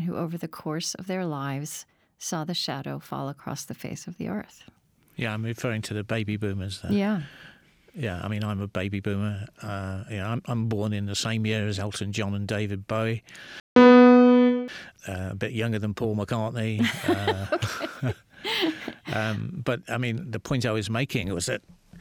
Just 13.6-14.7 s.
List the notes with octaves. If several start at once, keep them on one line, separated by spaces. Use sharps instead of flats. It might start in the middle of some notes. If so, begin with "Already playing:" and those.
B3